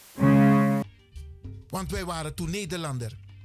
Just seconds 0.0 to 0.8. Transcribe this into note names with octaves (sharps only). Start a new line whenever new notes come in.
C#3 G#3